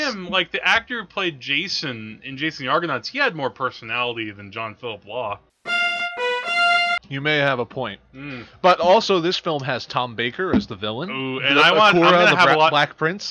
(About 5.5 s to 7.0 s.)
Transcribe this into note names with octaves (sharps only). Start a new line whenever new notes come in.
F5
B4
F5